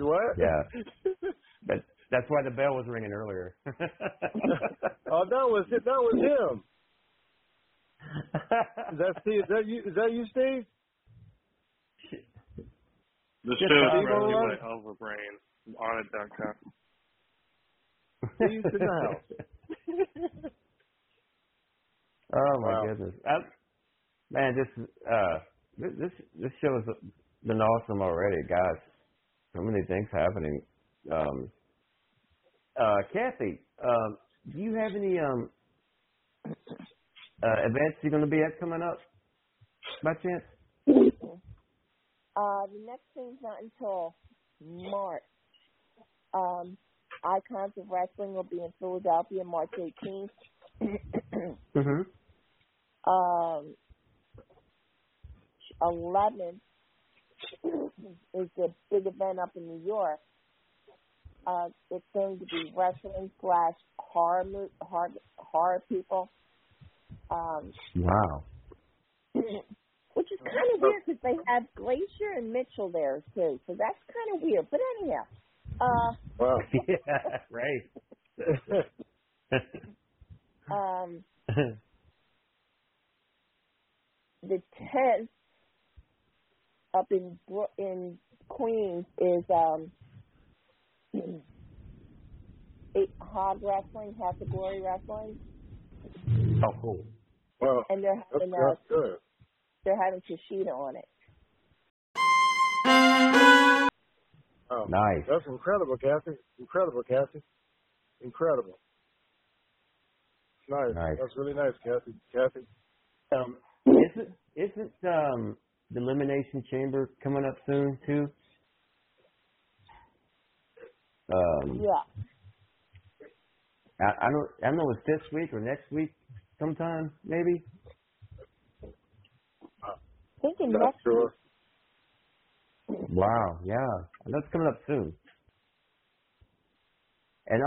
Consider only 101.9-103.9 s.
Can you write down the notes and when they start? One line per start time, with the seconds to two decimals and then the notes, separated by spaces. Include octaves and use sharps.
102.16 C6
102.84 C4 F5
103.31 C#4 B4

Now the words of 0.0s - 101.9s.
what? yeah. But that's why the bell was ringing earlier. oh, that was it. That was him. Is that Steve? Is that you? Is that you, Steve? The Just show is Steve brought to you Irwin? by Overbrain on it.com. Steve's in the house. oh my Wow. goodness, I, man! This uh, this this this show has been awesome already, guys. So many things happening. Um, uh, Kathy, um, do you have any um uh, events you're going to be at coming up by chance? Uh, the next thing's not until March. Um, Icons of Wrestling will be in Philadelphia March 18th. Mm-hmm. um, 11th is the big event up in New York. Uh, it's going to be wrestling slash horror, horror, horror people. Um, Wow. which is kind of weird because they have Glacier and Mitchell there too, so that's kind of weird. But anyhow, uh, Wow. yeah, right. um, the tenth up in in Queens is um, Hog Wrestling, House of Glory Wrestling, oh, cool. Wow. and they're That's, having uh, that's good. they're having Kushida on it.